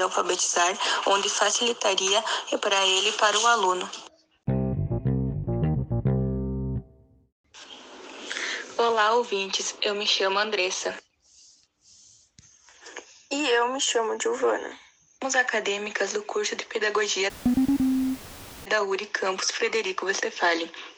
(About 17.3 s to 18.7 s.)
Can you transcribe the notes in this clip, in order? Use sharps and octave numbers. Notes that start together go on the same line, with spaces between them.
B3
C4
C#4
C4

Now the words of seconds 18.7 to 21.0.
da URI Campus Frederico Westphalen.